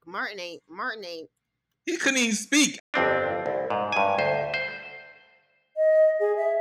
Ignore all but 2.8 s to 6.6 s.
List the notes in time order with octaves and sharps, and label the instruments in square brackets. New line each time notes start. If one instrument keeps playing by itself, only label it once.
[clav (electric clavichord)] G1 F2 C4 D4
C2
G#2
G2 G#5
D2 C5
C5
[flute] D#5
G#4
E5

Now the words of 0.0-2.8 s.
Martin ain't. Martin ain't. he couldn't even speak.